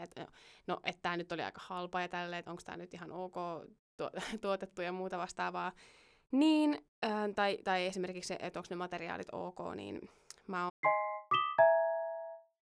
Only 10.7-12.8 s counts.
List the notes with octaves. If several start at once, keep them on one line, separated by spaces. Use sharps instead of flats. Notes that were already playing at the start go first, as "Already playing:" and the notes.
D#5 G#5 C6 B6 C7
D6 D#6 B6 E7 G7
E5 G#5 A#5 G#6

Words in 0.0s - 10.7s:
että no, että tämä nyt oli aika halpa ja tälleen, että onko tämä nyt ihan ok tuotettu ja muuta vastaavaa. Niin, äh, tai, tai esimerkiksi se, että onko ne materiaalit ok, niin mä